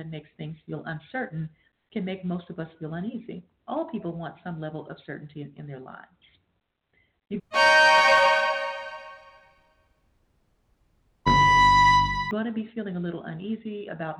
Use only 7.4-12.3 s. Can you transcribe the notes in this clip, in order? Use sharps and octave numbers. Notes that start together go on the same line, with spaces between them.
C#5 D#5 G5 A#5 C#6
G1 B5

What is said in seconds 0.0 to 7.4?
that makes things feel uncertain can make most of us feel uneasy. All people want some level of certainty in, in their lives. You're